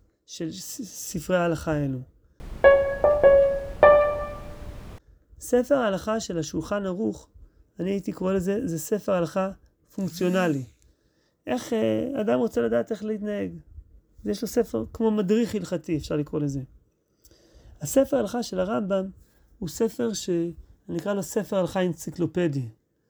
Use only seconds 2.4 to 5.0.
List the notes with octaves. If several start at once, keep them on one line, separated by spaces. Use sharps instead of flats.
C#5
D5
C#5
D5